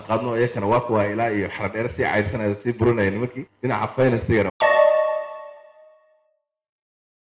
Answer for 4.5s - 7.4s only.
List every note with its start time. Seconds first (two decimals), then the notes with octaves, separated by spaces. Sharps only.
4.60 D5 D#5 A5 C#6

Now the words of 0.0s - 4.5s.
qaadno iyakana waa kuwa ilaa iyo xaradheere sii cayrsanaya sii burinaya nimankii. Dhinaca financigana